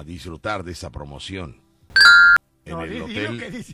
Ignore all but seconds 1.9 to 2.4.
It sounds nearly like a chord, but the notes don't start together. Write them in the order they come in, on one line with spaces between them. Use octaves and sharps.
G6 G#6 F6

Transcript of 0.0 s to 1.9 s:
disfrutar de esa promoción